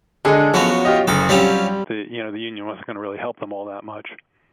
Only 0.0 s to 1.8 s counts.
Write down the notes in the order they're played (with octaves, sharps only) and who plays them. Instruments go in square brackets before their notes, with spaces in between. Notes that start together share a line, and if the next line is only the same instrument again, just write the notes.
[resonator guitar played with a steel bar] D3 G#3 [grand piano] G#4 A4
[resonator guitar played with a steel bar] F#2 F#4 C#5 [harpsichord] F3 F#3 B3
[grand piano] F4 G4 D#5
[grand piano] F#1 C#3 [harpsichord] A4
[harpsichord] F#3 F4 G4 [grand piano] G3 [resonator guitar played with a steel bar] C4 C#4